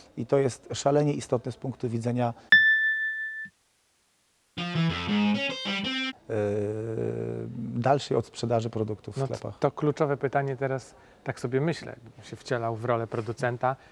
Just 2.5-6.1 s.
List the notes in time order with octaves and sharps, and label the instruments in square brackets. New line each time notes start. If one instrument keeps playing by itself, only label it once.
[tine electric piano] A6
[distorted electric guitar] F3
E3
F2
G#2
C#4
C5
G3
C4